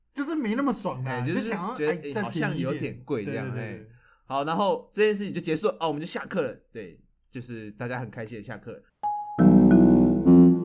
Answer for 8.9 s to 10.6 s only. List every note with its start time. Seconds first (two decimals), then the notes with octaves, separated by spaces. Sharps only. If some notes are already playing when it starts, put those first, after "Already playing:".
9.03 G#5
9.39 B1 E3 F#3 G3
9.71 F#3 E4
10.26 F2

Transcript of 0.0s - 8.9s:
就是没那么爽啦，哎就是想要觉得哎再哎好像宜一有点贵这样哎对对对对好，然后这件事情就结束了，哦，我们就下课了。对，就是大家很开心的下课了。